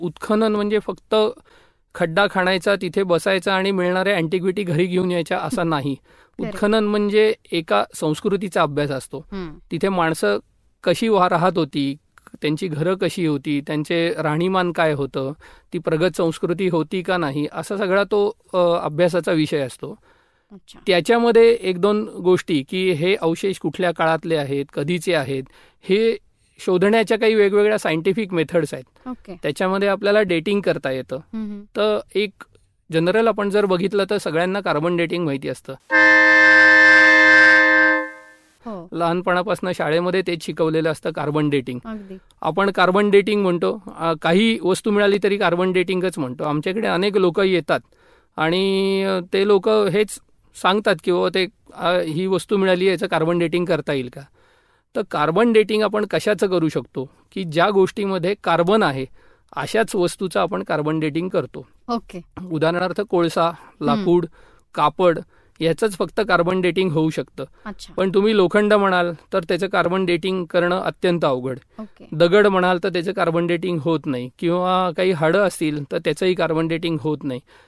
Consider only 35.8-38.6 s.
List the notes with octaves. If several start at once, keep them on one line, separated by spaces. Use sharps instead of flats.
D#4 C5 A5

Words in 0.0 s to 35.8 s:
उत्खनन म्हणजे फक्त खड्डा खाणायचा तिथे बसायचा आणि मिळणाऱ्या अँटिक्विटी घरी घेऊन यायच्या असा नाही. उत्खनन म्हणजे एका संस्कृतीचा अभ्यास असतो. तिथे माणसं कशी वा राहत होती त्यांची घरं कशी होती त्यांचे राहणीमान काय होतं ती प्रगत संस्कृती होती का नाही असा सगळा तो अभ्यासाचा विषय असतो. त्याच्यामध्ये एक दोन गोष्टी की हे अवशेष कुठल्या काळातले आहेत कधीचे आहेत हे शोधण्याच्या काही वेगवेगळ्या सायंटिफिक मेथड्स आहेत. त्याच्यामध्ये आपल्याला डेटिंग करता येतं. तर एक जनरल आपण जर बघितलं तर सगळ्यांना कार्बन डेटिंग माहिती असतं.